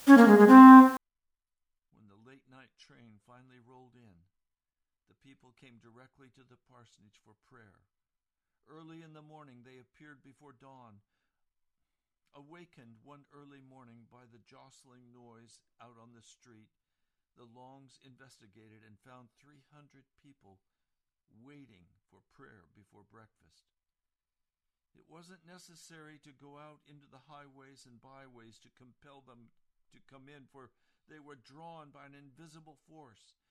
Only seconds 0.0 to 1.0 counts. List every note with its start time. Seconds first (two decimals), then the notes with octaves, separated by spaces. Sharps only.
0.07 C#4
0.18 A#3
0.28 G#3
0.38 G#3
0.48 C4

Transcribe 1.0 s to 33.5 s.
When the late night train finally rolled in, the people came directly to the parsonage for prayer. Early in the morning they appeared before dawn, awakened one early morning by the jostling noise out on the street. The Longs investigated and found 300 people waiting for prayer before breakfast. It wasn't necessary to go out into the highways and byways to compel them to come in, for they were drawn by an invisible force